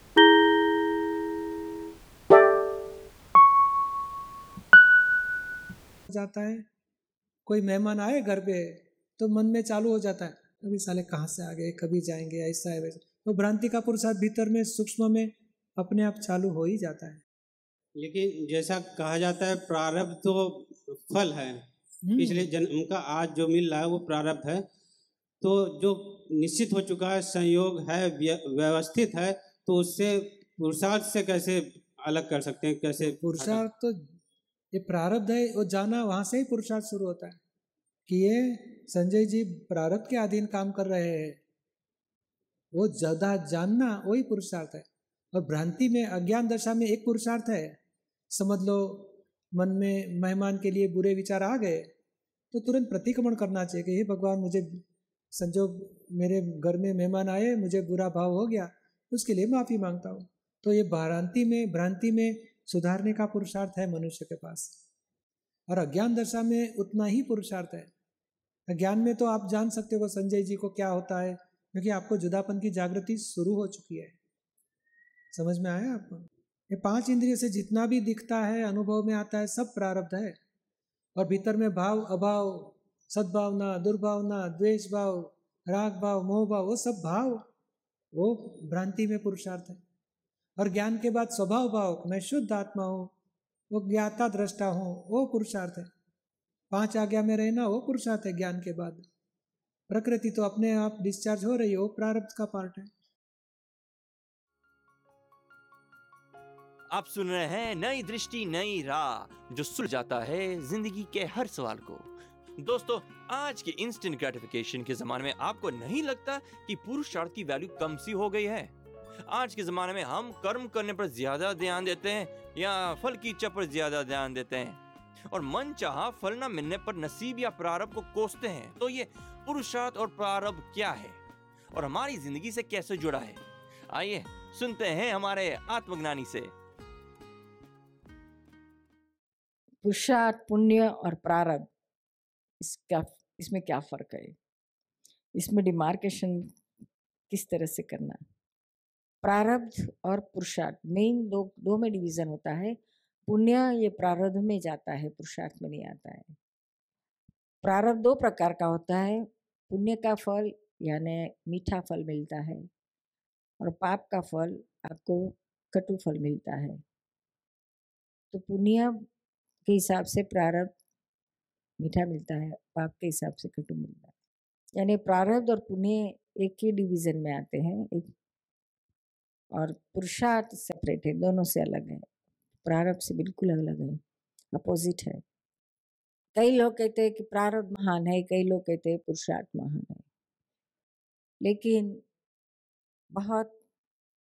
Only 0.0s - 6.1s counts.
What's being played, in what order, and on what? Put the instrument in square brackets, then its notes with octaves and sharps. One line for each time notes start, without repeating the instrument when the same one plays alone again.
[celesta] E4 G#4 A#5 G6 A#6 G7
[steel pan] G4 A4 D5 E5
[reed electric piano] C#6
F#6